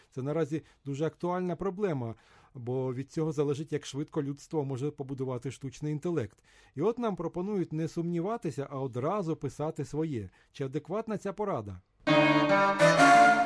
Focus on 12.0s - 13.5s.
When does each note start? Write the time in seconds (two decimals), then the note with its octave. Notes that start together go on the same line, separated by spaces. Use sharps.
12.07 A2 D3 D#4
12.49 G3
12.80 E3 D5 D#5
12.97 D3 C#4 F5
13.15 A3